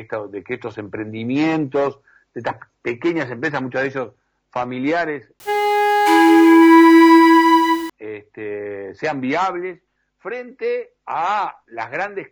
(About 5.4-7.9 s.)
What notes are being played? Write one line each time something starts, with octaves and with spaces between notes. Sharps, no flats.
G#4
E4
B5